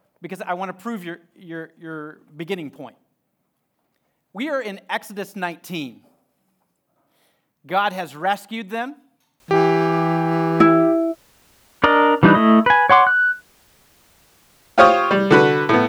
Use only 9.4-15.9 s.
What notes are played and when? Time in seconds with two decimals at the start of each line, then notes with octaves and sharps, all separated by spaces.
9.51 E3 G4
10.60 E4
11.84 D4 A#4 D5 D#5
12.23 E3 G3 D4 D#4 B4
12.35 A3 E4 D#5
12.66 B4 G#5
12.90 C#5 F#5 C6 D6
13.07 F#6
14.78 F4 G4 C5 C#5 F5 D#6
15.11 G3
15.31 D3 F#4 B4
15.69 A2 B3